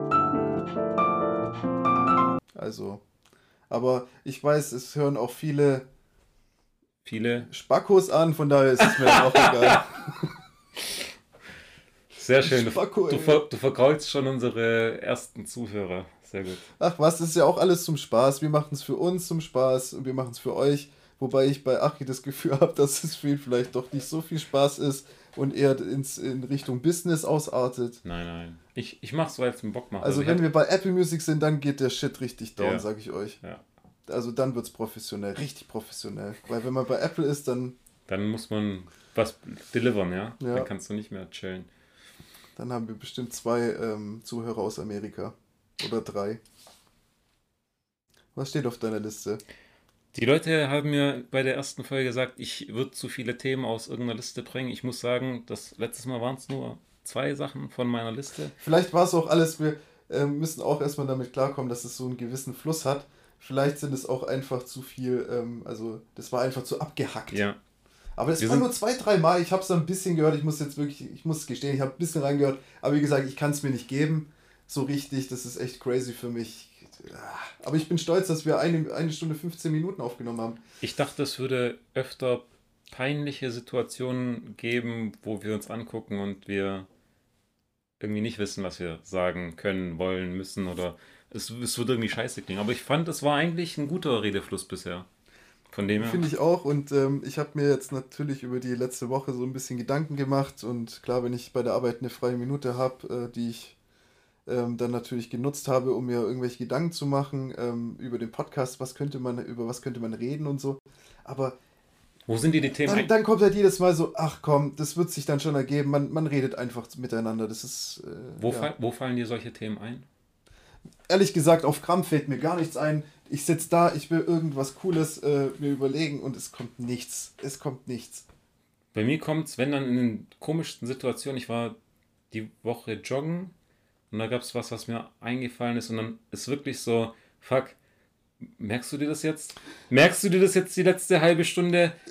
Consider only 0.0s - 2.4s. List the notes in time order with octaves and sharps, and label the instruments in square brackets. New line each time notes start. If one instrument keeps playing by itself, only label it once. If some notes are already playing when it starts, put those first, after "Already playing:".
Already playing: [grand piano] D3 A3 E4 G4
[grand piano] G2 [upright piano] E6
[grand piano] D3 A3 E4 G4
F3
A3 E4 A#4 D5
[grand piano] F3 [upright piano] D6
[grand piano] A3 E4 A#4 D5
A#2
F3 C4
[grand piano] A#2 [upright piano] D6
[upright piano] D6
[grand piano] F3 C4 [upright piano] E6
[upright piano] C6